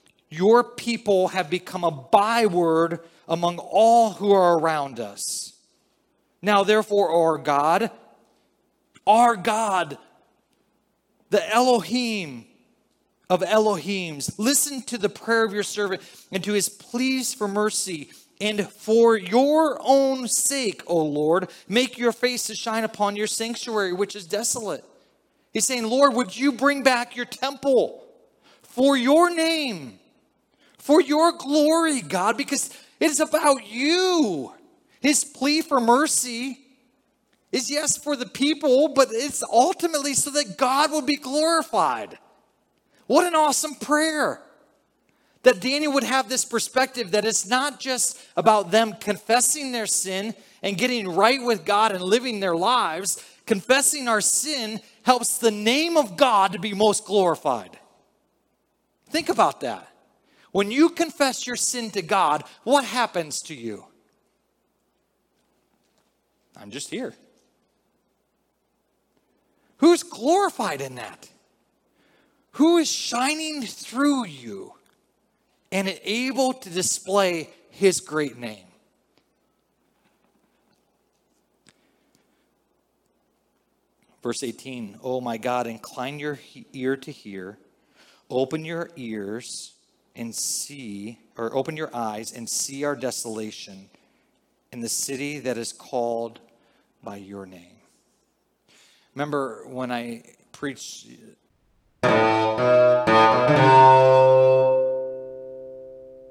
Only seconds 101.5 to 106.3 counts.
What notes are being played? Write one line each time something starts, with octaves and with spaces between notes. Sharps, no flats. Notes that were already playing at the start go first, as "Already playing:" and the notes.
B2
A2
B2
A2
B2
D3
C3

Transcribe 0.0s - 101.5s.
your people have become a byword among all who are around us. Now, therefore, our God, our God, the Elohim of Elohims, listen to the prayer of your servant and to his pleas for mercy. And for your own sake, O Lord, make your face to shine upon your sanctuary, which is desolate. He's saying, Lord, would you bring back your temple for your name, for your glory, God, because it is about you. His plea for mercy is yes for the people, but it's ultimately so that God will be glorified. What an awesome prayer! That Daniel would have this perspective that it's not just about them confessing their sin and getting right with God and living their lives. Confessing our sin helps the name of God to be most glorified. Think about that. When you confess your sin to God, what happens to you? I'm just here. Who's glorified in that? Who is shining through you and able to display his great name? Verse 18, Oh my God, incline your ear to hear, open your ears and see, or open your eyes and see our desolation in the city that is called by your name. Remember when I preached